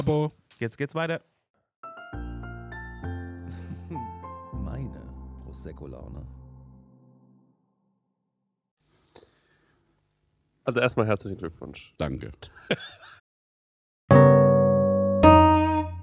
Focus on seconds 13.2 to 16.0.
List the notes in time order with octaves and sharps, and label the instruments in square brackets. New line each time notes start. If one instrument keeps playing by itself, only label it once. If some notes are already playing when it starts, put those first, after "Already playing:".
[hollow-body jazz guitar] G2 B3 A#4 [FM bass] C#3 [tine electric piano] C#5
[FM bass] F2 [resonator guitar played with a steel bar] D#4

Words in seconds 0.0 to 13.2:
jetzt, Abo. jetzt geht's weiter. Meine Prosecco-Laune. Also erstmal herzlichen Glückwunsch. Danke.